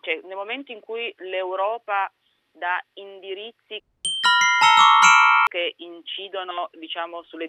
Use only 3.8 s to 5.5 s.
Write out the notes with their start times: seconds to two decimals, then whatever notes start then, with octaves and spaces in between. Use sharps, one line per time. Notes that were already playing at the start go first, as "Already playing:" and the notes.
4.05 G7
4.24 B5 F6 A#6
4.41 C7
4.61 A5 A#5 E6 C#7 G7
4.77 C#6 D6 E6
5.02 B5 F6 C#7 D7 E7